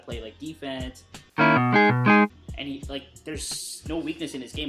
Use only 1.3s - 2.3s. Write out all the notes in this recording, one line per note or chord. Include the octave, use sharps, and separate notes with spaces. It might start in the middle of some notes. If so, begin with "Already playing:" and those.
D#3 A#3 C#4 E4
B2
G#3 D#4 G#4
B2
G#3 D#4 G#4